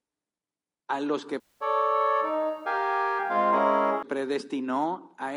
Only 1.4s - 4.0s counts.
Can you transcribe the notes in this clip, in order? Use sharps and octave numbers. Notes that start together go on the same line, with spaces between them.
A4 C#5 D5
D#4
G4 A#4 F5 G5 G#5
G#3 C4 F4 F5
G#3 C#4 E4 G#4 A#4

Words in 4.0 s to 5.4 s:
predestinó, a